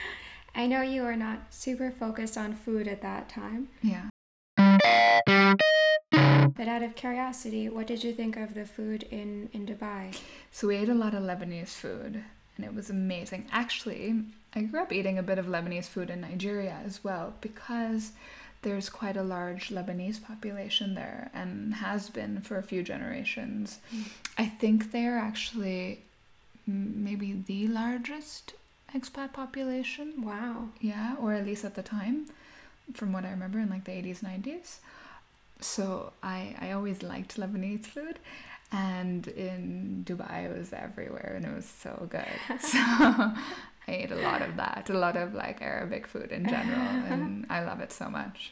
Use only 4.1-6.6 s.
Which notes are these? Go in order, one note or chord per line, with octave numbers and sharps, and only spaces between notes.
G3
D5 F5
G3
D#5
C#3 D#4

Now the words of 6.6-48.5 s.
but out of curiosity, what did you think of the food in in Dubai? So we ate a lot of Lebanese food and it was amazing. Actually, I grew up eating a bit of Lebanese food in Nigeria as well because there's quite a large Lebanese population there and has been for a few generations. Hmm. I think they're actually maybe the largest expat population. Wow. Yeah, or at least at the time, from what I remember in like the 80s, 90s. So I, I always liked Lebanese food. And in Dubai, it was everywhere and it was so good. So I ate a lot of that, a lot of like Arabic food in general. And I love it so much.